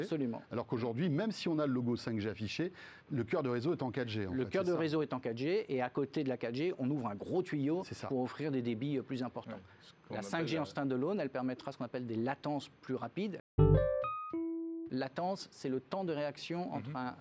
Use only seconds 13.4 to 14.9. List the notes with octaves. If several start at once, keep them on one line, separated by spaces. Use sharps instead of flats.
G#1 G2 D3 D#3 G4 A4
C5 D5
D#6
E4